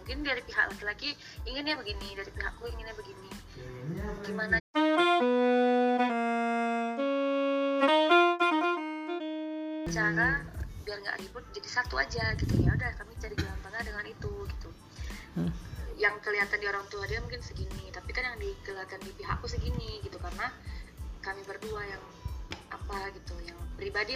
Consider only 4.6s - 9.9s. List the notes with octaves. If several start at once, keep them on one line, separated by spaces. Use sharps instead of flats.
D#4
F4
B3
B3
A#3
C#4
C#4
D#4
F4
F4
D#4
F4
D#4
F4
D#4